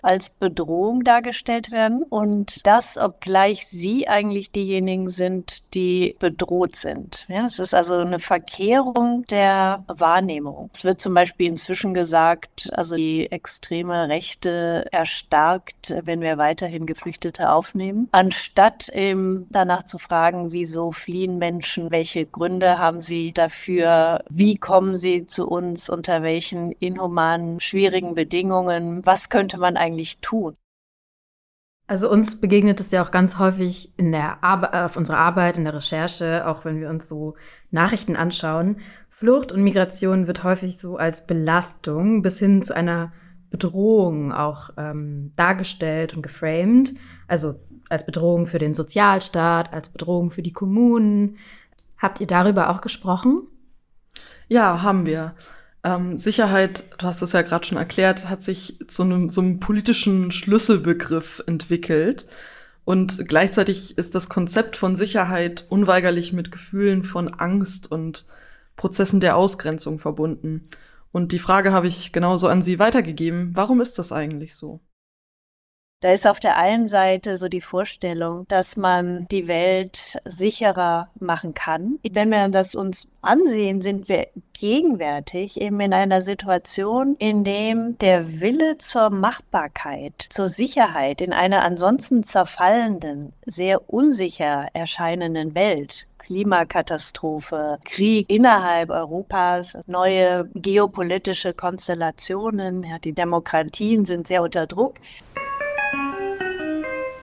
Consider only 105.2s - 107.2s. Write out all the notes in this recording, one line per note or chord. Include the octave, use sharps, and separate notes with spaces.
C#5
D5
G#5
C#4
G4
F#4
D#4
C5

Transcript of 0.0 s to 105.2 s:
als Bedrohung dargestellt werden und das, obgleich sie eigentlich diejenigen sind, die bedroht sind. Ja, es ist also eine Verkehrung der Wahrnehmung. Es wird zum Beispiel inzwischen gesagt, also die extreme Rechte erstarkt, wenn wir weiterhin Geflüchtete aufnehmen, anstatt eben danach zu fragen, wieso fliehen Menschen, welche Gründe haben sie dafür, wie kommen sie zu uns, unter welchen inhumanen, schwierigen Bedingungen, was könnte man eigentlich tun? Also uns begegnet es ja auch ganz häufig in der Ar auf unserer Arbeit, in der Recherche, auch wenn wir uns so Nachrichten anschauen. Flucht und Migration wird häufig so als Belastung bis hin zu einer Bedrohung auch ähm, dargestellt und geframed. Also als Bedrohung für den Sozialstaat, als Bedrohung für die Kommunen. Habt ihr darüber auch gesprochen? Ja, haben wir. Ähm, Sicherheit, du hast es ja gerade schon erklärt, hat sich zu einem, so einem politischen Schlüsselbegriff entwickelt. Und gleichzeitig ist das Konzept von Sicherheit unweigerlich mit Gefühlen von Angst und Prozessen der Ausgrenzung verbunden. Und die Frage habe ich genauso an Sie weitergegeben. Warum ist das eigentlich so? Da ist auf der einen Seite so die Vorstellung, dass man die Welt sicherer machen kann. Wenn wir das uns ansehen, sind wir gegenwärtig eben in einer Situation, in dem der Wille zur Machbarkeit, zur Sicherheit in einer ansonsten zerfallenden, sehr unsicher erscheinenden Welt Klimakatastrophe, Krieg innerhalb Europas, neue geopolitische Konstellationen, ja, die Demokratien sind sehr unter Druck,